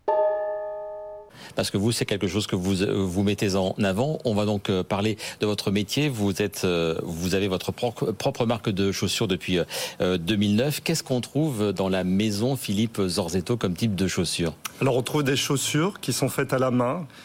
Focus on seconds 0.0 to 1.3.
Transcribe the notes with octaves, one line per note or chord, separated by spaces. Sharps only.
G#4 D#5 A5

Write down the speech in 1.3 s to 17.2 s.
parce que vous, c'est quelque chose que vous euh, vous mettez en avant. On va donc euh, parler de votre métier. Vous êtes, euh, vous avez votre propre marque de chaussures depuis 2009. Qu'est-ce qu'on trouve dans la maison Philippe Zorzetto comme type de chaussures? Alors, on trouve des chaussures qui sont faites à la main,